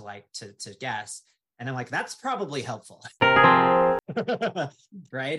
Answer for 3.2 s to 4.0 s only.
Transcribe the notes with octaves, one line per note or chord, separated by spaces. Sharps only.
C3 A#4
G#4
F3 C4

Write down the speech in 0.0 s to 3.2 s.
like to to guess, and I'm like, that's probably helpful,